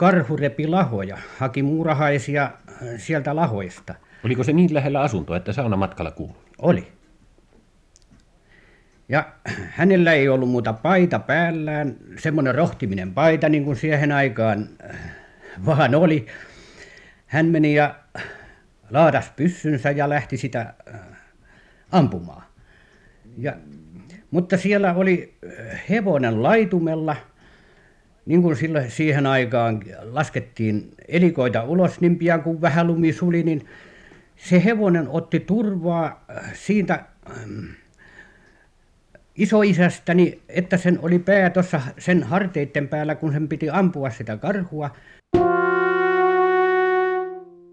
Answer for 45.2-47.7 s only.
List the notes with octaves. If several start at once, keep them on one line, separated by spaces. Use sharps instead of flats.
F4 F#4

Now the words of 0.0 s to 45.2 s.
karhu repi lahoja, haki muurahaisia sieltä lahoista. Oliko se niin lähellä asuntoa, että saunamatkalla kuului? Oli. Ja hänellä ei ollut muuta paita päällään, semmoinen rohtiminen paita, niin kuin siihen aikaan äh, vaan oli. Hän meni ja laadas pyssynsä ja lähti sitä äh, ampumaan. Ja, mutta siellä oli äh, hevonen laitumella, niin kuin silloin siihen aikaan laskettiin elikoita ulos, niin pian kuin vähän lumi suli, niin se hevonen otti turvaa äh, siitä ähm, isoisästäni, että sen oli pää tuossa sen harteiden päällä, kun sen piti ampua sitä karhua,